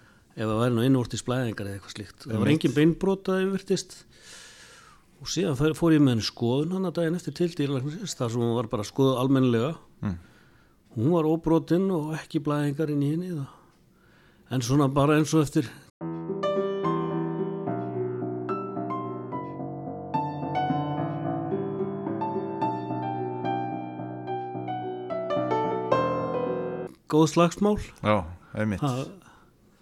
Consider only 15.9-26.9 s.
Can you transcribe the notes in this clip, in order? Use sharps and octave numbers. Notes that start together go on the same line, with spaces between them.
E2
G3
D5
G3
E2 C6
E2
G3
B1
B2
B1
G3 E6
B1
C6
B2
F#1 B5
F#1
F#1
D3 A5
F#1
F#5
D3
A1
A1
G3
G3
A2
A5
G3
B1 A5
B1
G5
B2
B1 G5
B1
B1
B2 G5
B1
F#5
B2
F#3 E5
D5
B1
A4
B1
A4
E1 C5
E1
B4
F#3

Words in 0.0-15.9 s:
ef það væri nú innvortis blæðingar eða eitthvað slíkt. Það var engin beinbrota yfirvirtist og síðan fór- ég með henni skoðun hann að daginn eftir til dýrlæknisins þar sem hún var bara skoðuð almennilega hún var óbrotin og ekki blæðingar inn í henni en svona bara eins og eftir